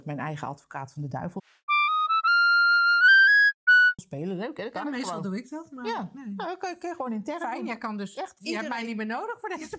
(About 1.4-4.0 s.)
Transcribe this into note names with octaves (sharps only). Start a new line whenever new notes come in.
D6
D#6
E6
E6
F6
F#6
G6
G#6
F#6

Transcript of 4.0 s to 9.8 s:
spelen. Leuk, hè? Dat kan Ja, ik meestal gewoon. doe ik dat. Maar Ja, nee. nou, dan kan ik gewoon intern Fijn, doen. jij kan dus... Echt, je hebt mij iedereen- niet meer nodig voor deze